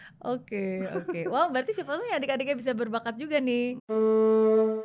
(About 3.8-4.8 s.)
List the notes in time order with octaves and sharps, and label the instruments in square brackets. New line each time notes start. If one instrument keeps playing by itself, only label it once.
[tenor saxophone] A3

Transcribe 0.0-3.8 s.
Oke oke. Wah berarti siapa ya adik-adiknya bisa berbakat juga nih.